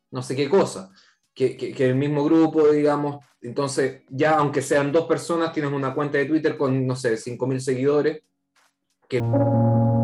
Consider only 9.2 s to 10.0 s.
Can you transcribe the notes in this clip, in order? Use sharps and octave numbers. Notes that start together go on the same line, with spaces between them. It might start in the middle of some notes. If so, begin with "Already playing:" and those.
Already playing: A#2 A#3
C#4
A#2
A#3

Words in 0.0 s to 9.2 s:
no sé qué cosa que, el mismo grupo, digamos. Entonces, ya aunque sean dos personas, tienes una cuenta de Twitter con, no sé, 5.000 seguidores, que